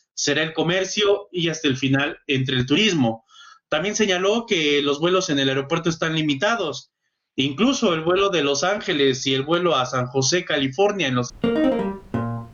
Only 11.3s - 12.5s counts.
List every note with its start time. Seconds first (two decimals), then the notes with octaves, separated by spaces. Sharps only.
11.44 A#3
11.55 D#4
11.64 C4
11.72 A#3
11.79 G3
12.14 A#2